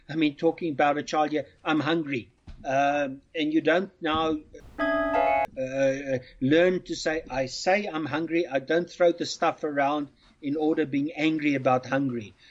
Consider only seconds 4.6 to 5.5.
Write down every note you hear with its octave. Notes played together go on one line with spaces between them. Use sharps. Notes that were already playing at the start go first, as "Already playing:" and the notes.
C#4 D4 E5 D#6 G#6
B4 C#5 E5 F5 G#5 A5
C#7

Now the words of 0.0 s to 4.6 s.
I mean, talking about a child here, I'm hungry. Um, and you don't now